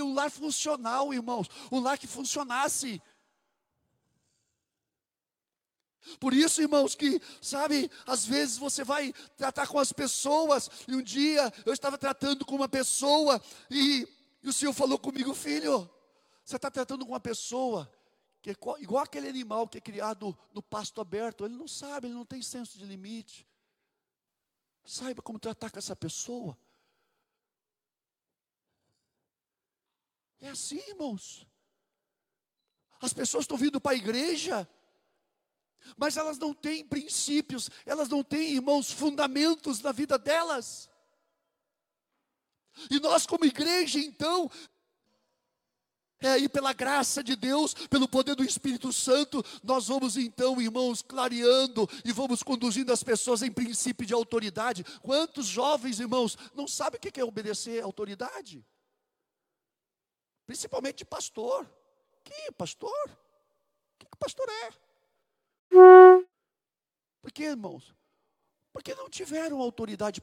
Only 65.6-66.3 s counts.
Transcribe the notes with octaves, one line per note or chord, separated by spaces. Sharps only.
F#4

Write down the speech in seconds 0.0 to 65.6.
um lar funcional, irmãos, um lar que funcionasse. Por isso, irmãos, que, sabe, às vezes você vai tratar com as pessoas, e um dia eu estava tratando com uma pessoa, e, e o Senhor falou comigo, filho, você está tratando com uma pessoa, que é igual aquele animal que é criado no pasto aberto, ele não sabe, ele não tem senso de limite. Saiba como tratar com essa pessoa. É assim, irmãos. As pessoas estão vindo para a igreja, mas elas não têm princípios, elas não têm, irmãos, fundamentos na vida delas. E nós, como igreja, então, É aí pela graça de Deus, pelo poder do Espírito Santo, nós vamos então, irmãos, clareando e vamos conduzindo as pessoas em princípio de autoridade. Quantos jovens, irmãos, não sabem o que é obedecer autoridade? Principalmente de pastor. Que pastor? O que, que pastor é?